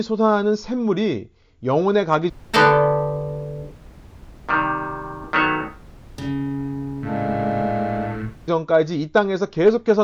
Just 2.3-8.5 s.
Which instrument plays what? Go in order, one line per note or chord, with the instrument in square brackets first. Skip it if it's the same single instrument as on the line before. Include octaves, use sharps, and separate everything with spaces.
[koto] D3 B3 D4 G4 A4 A#5
[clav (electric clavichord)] C3 D#3 G3
D#3 F#3 A3 B3 F#4 C#5
[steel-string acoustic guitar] C#3
[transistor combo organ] A2 [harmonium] G#3 A#3 D4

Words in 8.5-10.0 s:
전까지 이 땅에서 계속해서